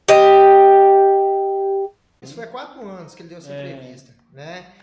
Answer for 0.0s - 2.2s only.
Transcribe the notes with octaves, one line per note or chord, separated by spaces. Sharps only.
G4 D#5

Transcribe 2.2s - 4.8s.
Isso foi há quatro anos que ele deu essa é... entrevista. Né?